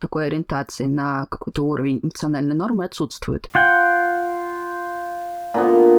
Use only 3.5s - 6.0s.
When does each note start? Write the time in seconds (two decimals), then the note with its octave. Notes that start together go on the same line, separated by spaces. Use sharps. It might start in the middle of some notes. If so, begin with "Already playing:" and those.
3.55 F4 F#5 G5
5.54 A#2 D3 B3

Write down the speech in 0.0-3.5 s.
такой ориентации на какой-то уровень национальной нормы отсутствует.